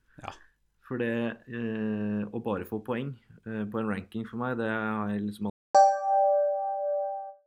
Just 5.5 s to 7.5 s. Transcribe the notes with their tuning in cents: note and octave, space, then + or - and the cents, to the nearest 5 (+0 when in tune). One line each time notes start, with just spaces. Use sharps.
D5 -10 G5 +0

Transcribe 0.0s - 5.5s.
Ja. For det eh, å bare få poeng eh, på en ranking for meg, det har jeg liksom